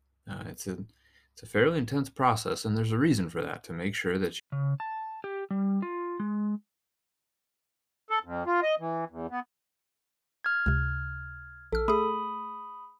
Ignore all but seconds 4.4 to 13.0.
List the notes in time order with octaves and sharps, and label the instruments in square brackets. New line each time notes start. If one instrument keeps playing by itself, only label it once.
[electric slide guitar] C#3
A5
G4
G3
F4
G#3
[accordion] A4
F2
F4
D#5
E3
E2
B3
[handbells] F6 G#6
[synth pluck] C#2 C3
[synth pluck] A#1 F6 [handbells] A4
[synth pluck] A3 G#4 [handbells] B5 D#6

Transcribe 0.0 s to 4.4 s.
Uh, it's a it's a fairly intense process, and there's a reason for that to make sure that